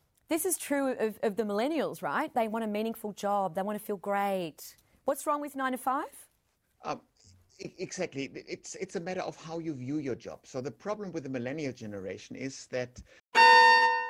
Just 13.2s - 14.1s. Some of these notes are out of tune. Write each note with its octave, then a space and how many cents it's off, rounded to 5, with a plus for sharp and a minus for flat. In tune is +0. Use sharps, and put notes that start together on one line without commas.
B4 +0 A#5 -35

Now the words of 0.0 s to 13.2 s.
This is true of, of the millennials, right? They want a meaningful job. They want to feel great. What's wrong with nine to five? Um, exactly. It's it's a matter of how you view your job. So the problem with the millennial generation is that